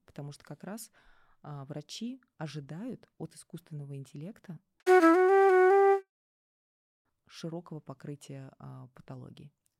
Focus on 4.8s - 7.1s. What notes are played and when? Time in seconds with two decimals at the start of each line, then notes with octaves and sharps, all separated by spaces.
4.87 F#4
5.01 E4
5.15 F#4
5.29 G4
5.50 F#4
5.70 G4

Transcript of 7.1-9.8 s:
широкого покрытия а, патологии,